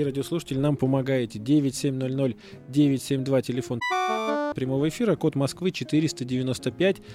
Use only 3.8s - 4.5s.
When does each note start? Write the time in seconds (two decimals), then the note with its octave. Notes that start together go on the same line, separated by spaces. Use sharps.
3.82 B5
3.91 F#4 D6
4.09 A3
4.27 D4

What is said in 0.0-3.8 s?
радиослушатели, нам помогаете. 9700-972, телефон